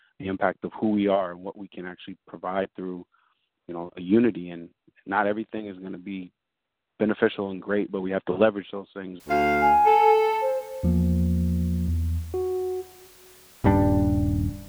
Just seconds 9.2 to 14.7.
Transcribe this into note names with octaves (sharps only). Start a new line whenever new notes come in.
D2 F5
G#5
A4
C5
E2 F3 A#3
E2
F#4
D#1 G2 G3 D4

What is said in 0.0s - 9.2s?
the impact of who we are and what we can actually provide through, you know, a unity. And not everything is going to be beneficial and great, but we have to leverage those things.